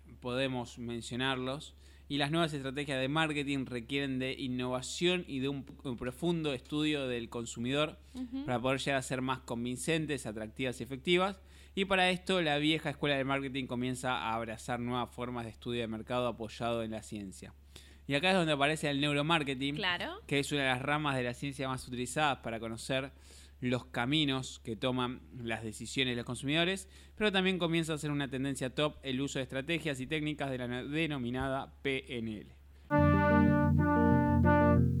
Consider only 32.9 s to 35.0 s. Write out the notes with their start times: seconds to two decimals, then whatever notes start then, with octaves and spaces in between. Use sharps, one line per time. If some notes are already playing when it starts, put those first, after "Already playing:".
Already playing: D3 G3 A#3 D4
32.98 F2
33.14 G3
33.30 A#3
33.47 D3
33.63 F2
33.79 F3 D4
33.96 A#3
34.12 C3
34.28 F2
34.44 F3 D4
34.61 A#3
34.77 C3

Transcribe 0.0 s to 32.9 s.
podemos mencionarlos. Y las nuevas estrategias de marketing requieren de innovación y de un, un profundo estudio del consumidor para poder llegar a ser más convincentes, atractivas y efectivas. Y para esto la vieja escuela de marketing comienza a abrazar nuevas formas de estudio de mercado apoyado en la ciencia. Y acá es donde aparece el neuromarketing, Claro. que es una de las ramas de la ciencia más utilizadas para conocer los caminos que toman las decisiones de los consumidores, pero también comienza a ser una tendencia top el uso de estrategias y técnicas de la denominada PNL.